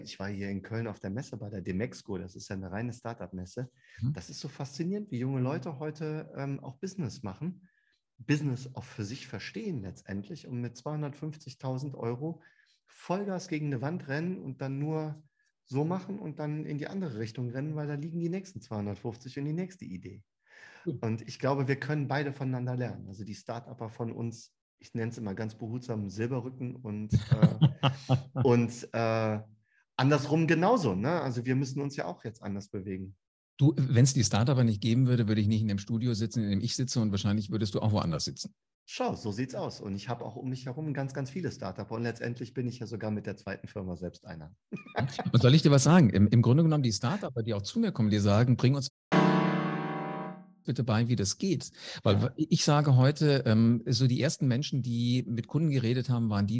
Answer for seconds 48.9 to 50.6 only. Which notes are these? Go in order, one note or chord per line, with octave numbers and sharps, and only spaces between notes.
D#3 F3 F#3 A3 D4 E4